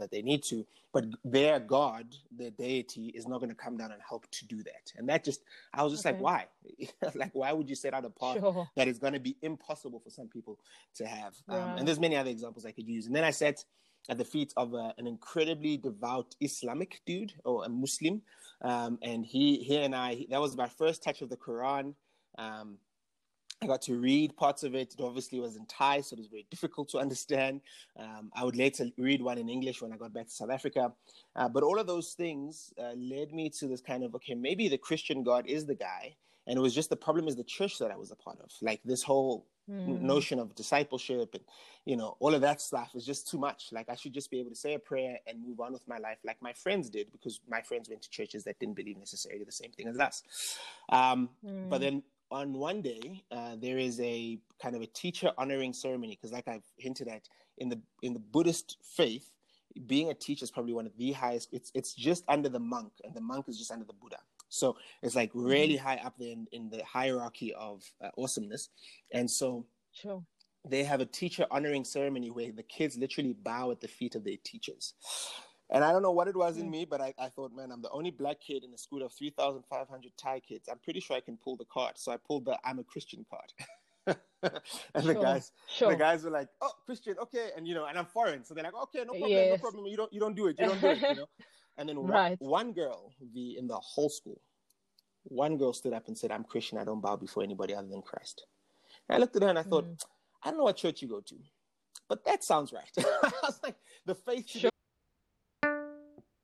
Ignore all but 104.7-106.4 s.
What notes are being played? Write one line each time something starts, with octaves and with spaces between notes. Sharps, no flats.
D4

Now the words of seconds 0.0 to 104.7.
that they need to. But their God, their deity, is not going to come down and help to do that. And that just, I was just okay. like, why? like, why would you set out a path sure. that is going to be impossible for some people to have? Yeah. Um, and there's many other examples I could use. And then I said, at the feet of a, an incredibly devout Islamic dude or a Muslim. Um, and he, he and I, that was my first touch of the Quran. Um, I got to read parts of it. It obviously was in Thai, so it was very difficult to understand. Um, I would later read one in English when I got back to South Africa. Uh, but all of those things uh, led me to this kind of okay, maybe the Christian God is the guy. And it was just the problem is the church that I was a part of. Like this whole mm. notion of discipleship and you know all of that stuff is just too much like i should just be able to say a prayer and move on with my life like my friends did because my friends went to churches that didn't believe necessarily the same thing as us um, mm. but then on one day uh, there is a kind of a teacher honoring ceremony because like i've hinted at in the in the buddhist faith being a teacher is probably one of the highest it's it's just under the monk and the monk is just under the buddha so it's like really mm-hmm. high up there in, in the hierarchy of uh, awesomeness. And so sure. they have a teacher honoring ceremony where the kids literally bow at the feet of their teachers. And I don't know what it was in mm. me, but I, I thought, man, I'm the only black kid in a school of 3,500 Thai kids. I'm pretty sure I can pull the card. So I pulled the I'm a Christian card. and sure, the guys, sure. the guys were like, "Oh, Christian, okay," and you know, and I'm foreign, so they're like, "Okay, no problem, yes. no problem. You don't, you don't do it, you don't do it," you know. And then right. one, one girl, the in the whole school, one girl stood up and said, "I'm Christian. I don't bow before anybody other than Christ." And I looked at her and I thought, mm. "I don't know what church you go to." but that sounds right. I was like, the faith to sure.